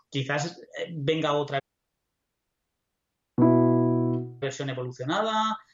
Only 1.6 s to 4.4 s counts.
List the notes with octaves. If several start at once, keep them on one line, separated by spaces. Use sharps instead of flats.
B2 E4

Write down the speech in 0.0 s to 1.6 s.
quizás venga otra